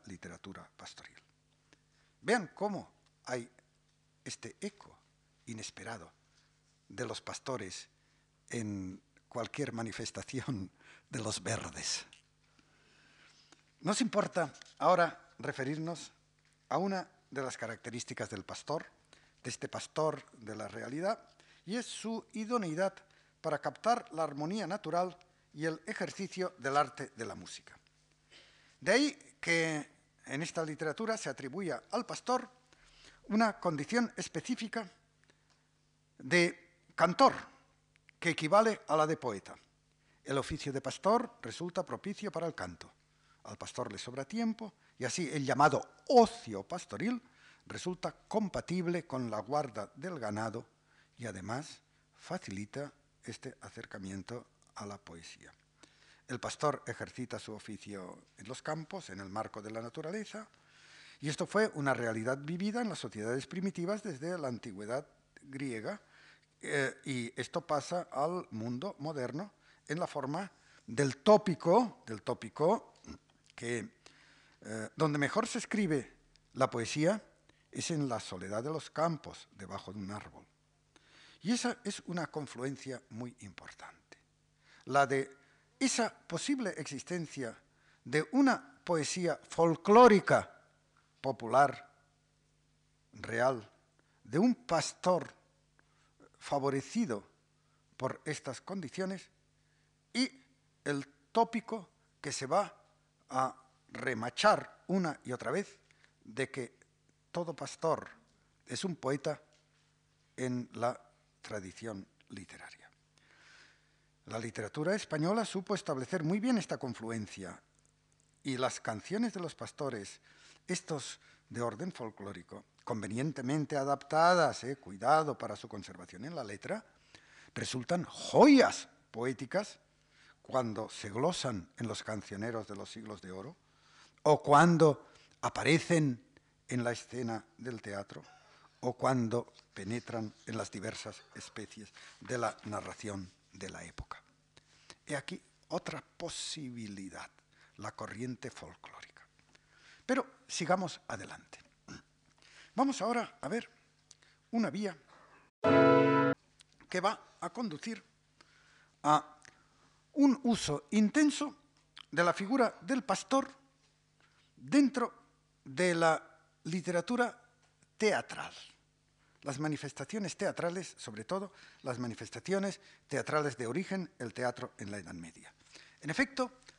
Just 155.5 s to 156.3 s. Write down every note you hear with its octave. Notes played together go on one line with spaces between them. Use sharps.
A#2 C#3 A4 B4 E5